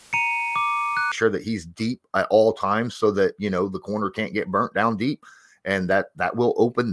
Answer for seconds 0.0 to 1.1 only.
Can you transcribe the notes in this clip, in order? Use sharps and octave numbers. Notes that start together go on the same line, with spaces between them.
A#5 C#7 D#7
D6
F#6